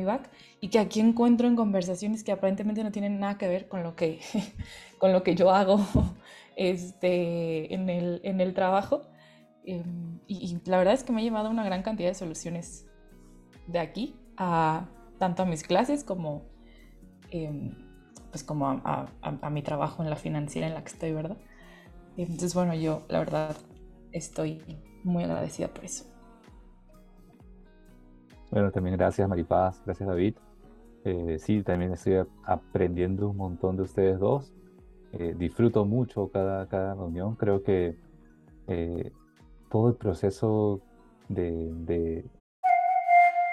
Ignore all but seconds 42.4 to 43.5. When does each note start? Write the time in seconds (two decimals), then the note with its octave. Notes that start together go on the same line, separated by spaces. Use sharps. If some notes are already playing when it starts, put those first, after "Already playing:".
42.64 F#5
42.69 F5
42.88 F#5
43.06 F5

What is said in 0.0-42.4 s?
Back y que aquí encuentro en conversaciones que aparentemente no tienen nada que ver con lo que, con lo que yo hago este, en, el, en el trabajo. Em, y, la verdad es que me ha llevado una gran cantidad de soluciones de aquí a tanto a mis clases como, em, pues como a, mi trabajo en la financiera en la que estoy, ¿verdad? Entonces, bueno, yo la verdad estoy muy agradecida por eso. Bueno, también gracias Maripaz, gracias David. Eh, sí, también estoy aprendiendo un montón de ustedes dos. Eh, disfruto mucho cada, cada reunión. Creo que eh, todo el proceso de,